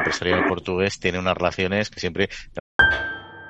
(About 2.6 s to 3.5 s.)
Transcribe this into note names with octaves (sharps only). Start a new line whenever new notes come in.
G6